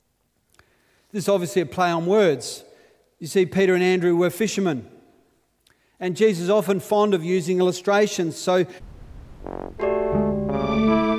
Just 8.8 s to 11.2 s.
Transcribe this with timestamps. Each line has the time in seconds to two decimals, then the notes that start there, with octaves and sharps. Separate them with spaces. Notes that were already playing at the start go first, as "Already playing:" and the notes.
9.42 F#1
9.80 A3 F#4 G4 D5
10.12 D2 G#3
10.49 C#3 A3 D6
10.88 E4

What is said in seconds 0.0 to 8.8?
This is obviously a play on words. You see, Peter and Andrew were fishermen. And Jesus is often fond of using illustrations. So